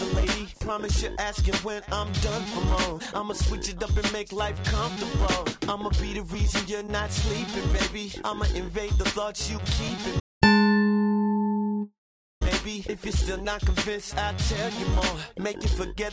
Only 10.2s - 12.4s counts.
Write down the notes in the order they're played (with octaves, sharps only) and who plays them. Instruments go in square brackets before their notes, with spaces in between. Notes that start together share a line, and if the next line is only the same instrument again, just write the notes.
[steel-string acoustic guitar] G#3 A5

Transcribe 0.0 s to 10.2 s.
a lady. Promise you're asking when I'm done for more. I'ma switch it up and make life comfortable. I'ma be the reason you're not sleeping, baby. I'ma invade the thoughts you keeping,